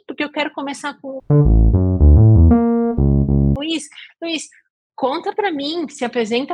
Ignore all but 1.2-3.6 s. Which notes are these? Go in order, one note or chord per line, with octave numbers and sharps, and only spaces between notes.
D3
A1
F#2
D2
A2
E2
A#3
C#2
C#2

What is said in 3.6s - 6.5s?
Luiz. Luiz, conta para mim, se apresenta